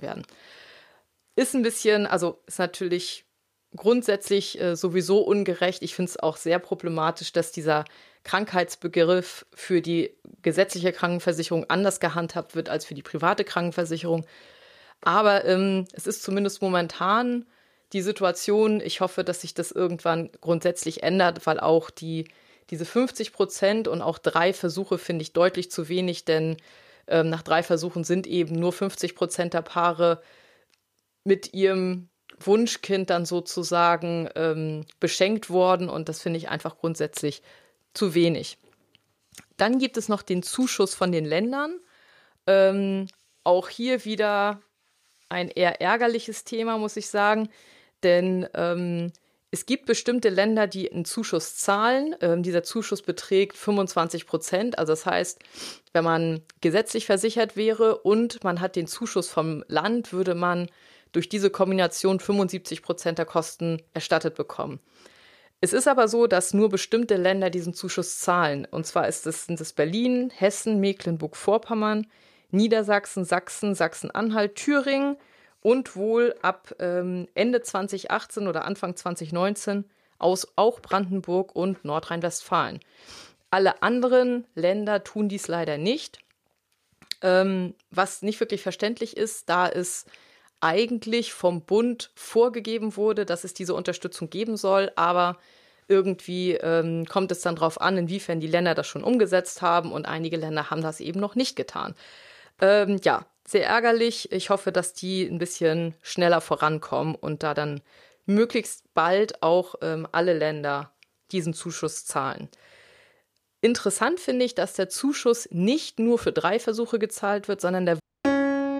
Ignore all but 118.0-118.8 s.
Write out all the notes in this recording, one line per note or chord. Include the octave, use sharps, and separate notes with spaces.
C#4